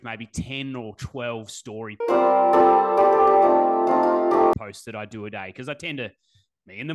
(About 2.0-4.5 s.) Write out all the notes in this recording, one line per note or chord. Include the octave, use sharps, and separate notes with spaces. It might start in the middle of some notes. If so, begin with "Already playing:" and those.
Already playing: A#4
G3 C4 F4 C5
G3 C4 F4 A4
G3 C4 F4 G4
A4
G4
A3 C4 D#4 F4
A3 C4 D#4 F4
F4
A3 C4 D#4 G4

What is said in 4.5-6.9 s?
posts that I do a day because I tend to me in the